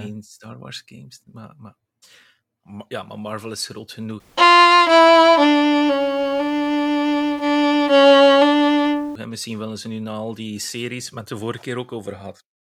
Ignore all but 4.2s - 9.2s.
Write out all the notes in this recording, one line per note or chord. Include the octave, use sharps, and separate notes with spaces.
F4
E4
D4
C#4
D4
D4
C#4
D4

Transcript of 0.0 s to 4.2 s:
geen Star Wars games. Maar, maar, maar- ja, maar Marvel is groot genoeg.